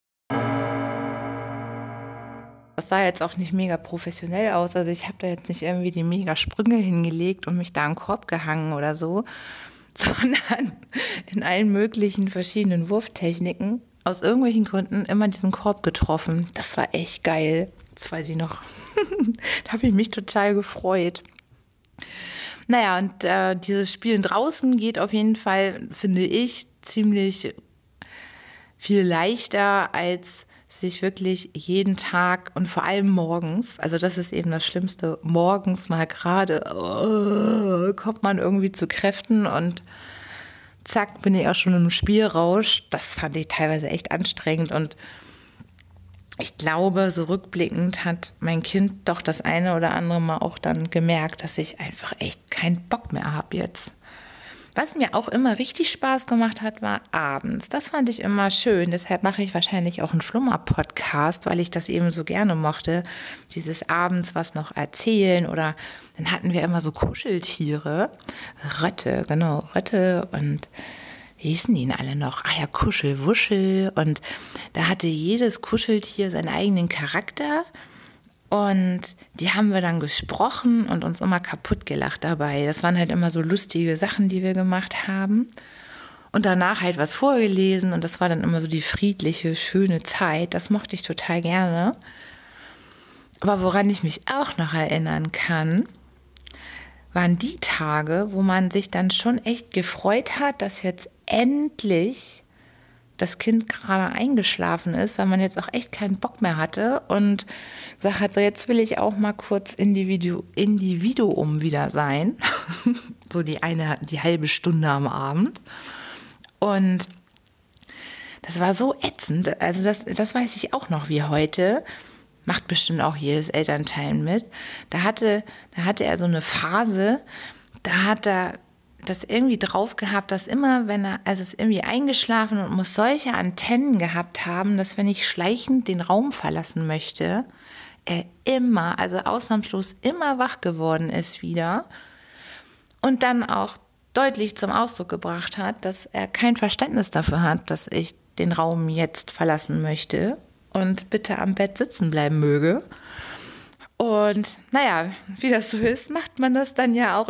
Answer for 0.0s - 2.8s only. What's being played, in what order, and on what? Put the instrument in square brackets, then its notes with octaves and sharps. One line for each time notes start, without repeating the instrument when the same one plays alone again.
[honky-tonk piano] C#2 A#2